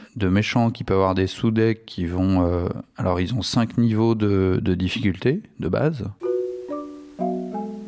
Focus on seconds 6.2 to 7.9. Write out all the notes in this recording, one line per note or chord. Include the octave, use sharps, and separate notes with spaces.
F4 F#4 B4
D4 D5 D6
F#3 B3 F#4 E5 F5
G#3 A4 G#5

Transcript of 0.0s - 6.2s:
de méchants qui peuvent avoir des sous-decks qui vont... Euh, alors ils ont 5 niveaux de, de, difficulté, de base.